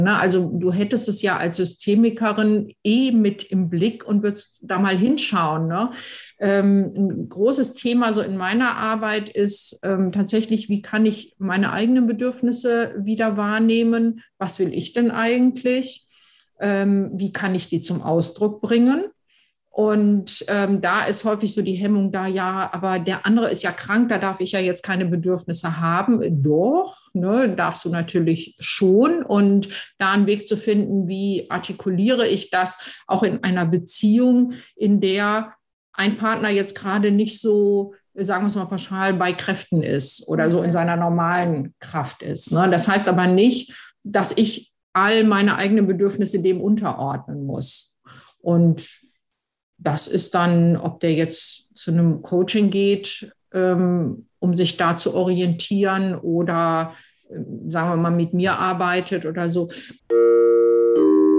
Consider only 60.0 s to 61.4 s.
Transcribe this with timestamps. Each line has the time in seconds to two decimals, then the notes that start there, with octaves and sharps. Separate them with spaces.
60.10 F4 A#4
60.96 D#4 G4